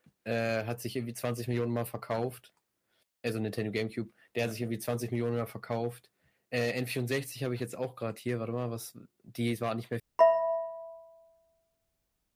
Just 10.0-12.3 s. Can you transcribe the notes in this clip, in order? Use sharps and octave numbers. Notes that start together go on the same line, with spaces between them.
E5 B5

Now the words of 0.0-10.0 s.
äh, hat sich irgendwie 20 Millionen Mal verkauft. Also Nintendo GameCube, der hat sich irgendwie 20 Millionen Mal verkauft. Äh, N64 habe ich jetzt auch gerade hier, warte mal, was, die war nicht mehr